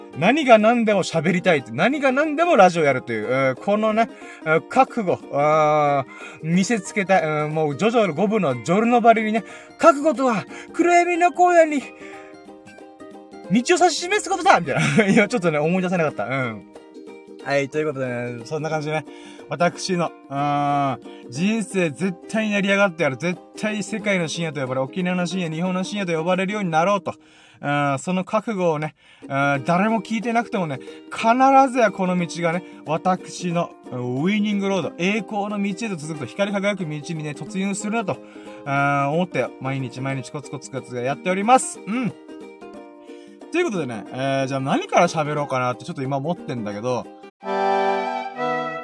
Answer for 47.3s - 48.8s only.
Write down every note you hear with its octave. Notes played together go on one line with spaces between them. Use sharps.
G3 B3 E5 G5 A5
D#3 B3 E5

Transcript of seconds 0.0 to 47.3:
何が何でも喋りたいって、何が何でもラジオやるという、えー、このね、覚悟、見せつけたい、えー、もうジョジョの5部のジョルノバリにね、覚悟とは、暗闇の荒野に、道を指し示すことだみたいな。いや、ちょっとね、思い出せなかった。うん。はい、ということでね、そんな感じでね、私の、うん、人生絶対に成り上がってやる。絶対世界の深夜と呼ばれ、沖縄の深夜、日本の深夜と呼ばれるようになろうと。うん、その覚悟をね、うん、誰も聞いてなくてもね、必ずやこの道がね、私のウィーニングロード、栄光の道へと続くと光り輝く道にね、突入するなと、うん、思って、毎日毎日コツコツコツやっております。うん。ということでね、えー、じゃあ何から喋ろうかなってちょっと今思ってんだけど、